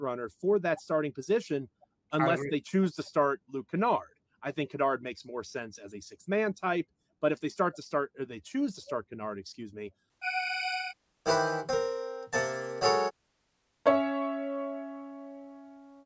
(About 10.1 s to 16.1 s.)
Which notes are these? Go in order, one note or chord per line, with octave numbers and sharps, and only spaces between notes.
F#5 D7 D#7
D#3 E3 G4 B4 C5
C4 A#4
C3 A#3 A5
F#3 G#3 A4 A#4 C#5
C#4 C#5 E5